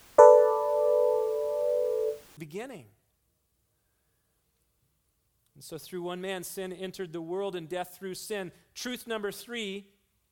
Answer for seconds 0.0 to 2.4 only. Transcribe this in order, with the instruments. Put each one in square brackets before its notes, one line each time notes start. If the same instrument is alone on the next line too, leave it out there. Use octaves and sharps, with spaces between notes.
[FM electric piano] A4 B4 D5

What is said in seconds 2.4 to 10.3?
beginning. And so, through one man, sin entered the world and death through sin. Truth number three